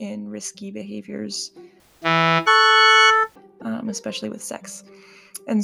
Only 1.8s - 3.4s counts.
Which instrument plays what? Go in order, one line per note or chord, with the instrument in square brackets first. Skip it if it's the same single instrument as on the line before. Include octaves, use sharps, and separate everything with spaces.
[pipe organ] E3
[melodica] A4 [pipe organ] C#6 F#6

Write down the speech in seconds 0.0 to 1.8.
in risky behaviors